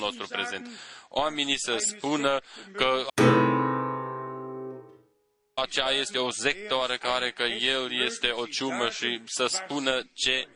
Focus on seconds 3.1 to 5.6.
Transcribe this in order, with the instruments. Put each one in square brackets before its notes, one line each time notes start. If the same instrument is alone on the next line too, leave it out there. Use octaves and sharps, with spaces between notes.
[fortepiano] A2 D#3 [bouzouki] C3 [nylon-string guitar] G#4 B4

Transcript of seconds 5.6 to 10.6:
acea este o sectă care că el este o ciumă și să spună ce